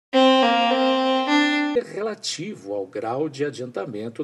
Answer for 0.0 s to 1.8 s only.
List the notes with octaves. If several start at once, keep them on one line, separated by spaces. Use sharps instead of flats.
C4
A#3
C4
D4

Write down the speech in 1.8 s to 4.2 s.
é relativo ao grau de adiantamento